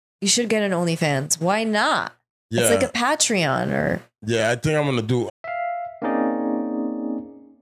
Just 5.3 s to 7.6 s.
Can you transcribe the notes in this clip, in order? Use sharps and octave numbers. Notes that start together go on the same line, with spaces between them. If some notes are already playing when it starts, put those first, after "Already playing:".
E5 F5
A#3 C4 C#4 D#4 G#4 D5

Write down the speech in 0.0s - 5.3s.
You should get an OnlyFans. Why not? Yeah, It's like a Patreon or yeah. I think I'm gonna do.